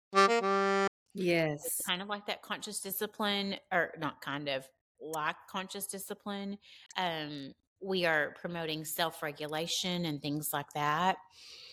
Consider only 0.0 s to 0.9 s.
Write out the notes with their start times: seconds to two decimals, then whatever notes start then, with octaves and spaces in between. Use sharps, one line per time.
0.15 G3
0.28 A#3
0.41 G3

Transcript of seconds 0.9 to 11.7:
Yes. It's kind of like that conscious discipline, or not kind of like conscious discipline. Um, we are promoting self regulation and things like that.